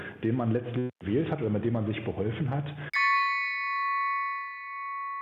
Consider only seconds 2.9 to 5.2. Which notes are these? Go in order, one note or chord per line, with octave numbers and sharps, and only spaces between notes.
C#6 A6 B6 C#7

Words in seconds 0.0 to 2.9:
den man letztlich gewählt hat oder mit dem man sich beholfen hat,